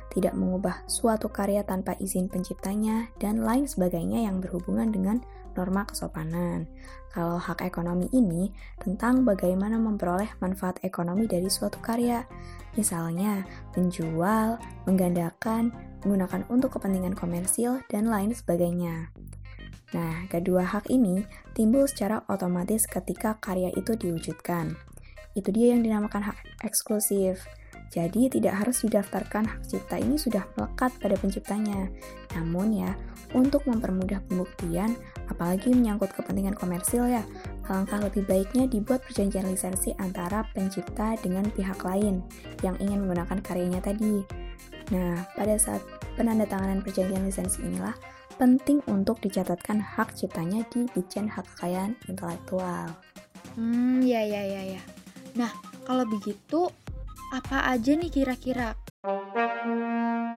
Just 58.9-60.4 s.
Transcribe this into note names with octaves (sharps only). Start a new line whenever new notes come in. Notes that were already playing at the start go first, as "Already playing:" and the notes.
G3
A#3
A#3